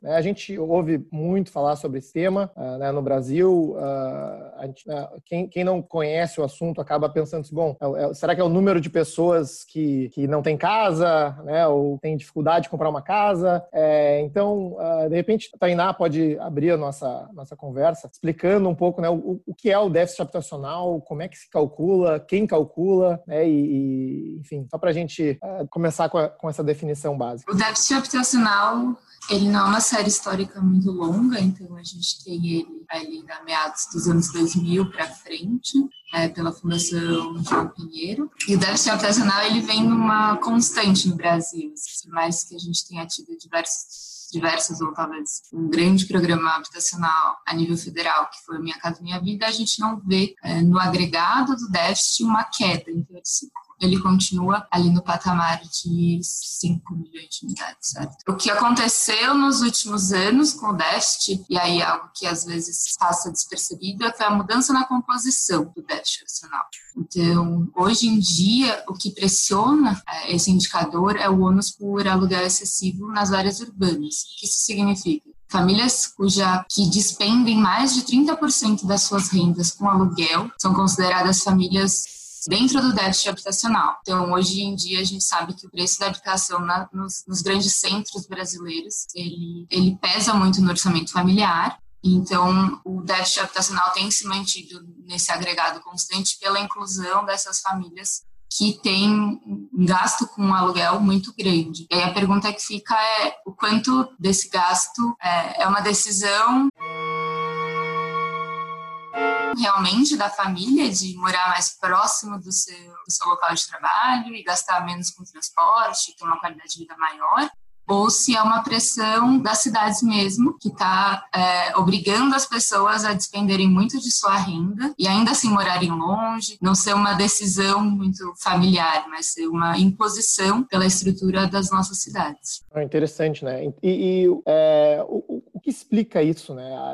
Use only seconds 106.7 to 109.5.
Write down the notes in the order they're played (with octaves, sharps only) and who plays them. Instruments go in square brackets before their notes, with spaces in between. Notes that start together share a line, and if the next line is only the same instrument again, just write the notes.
[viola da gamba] E3 A#4 [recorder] C#6
[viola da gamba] C#4 A4 A#4 [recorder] F5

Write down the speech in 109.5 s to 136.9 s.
realmente da família de morar mais próximo do seu, do seu local de trabalho e gastar menos com transporte, ter uma qualidade de vida maior, ou se é uma pressão das cidades mesmo, que está é, obrigando as pessoas a despenderem muito de sua renda e ainda assim morarem longe, não ser uma decisão muito familiar, mas ser uma imposição pela estrutura das nossas cidades. É interessante, né? E, e é, o, o, que explica isso, né?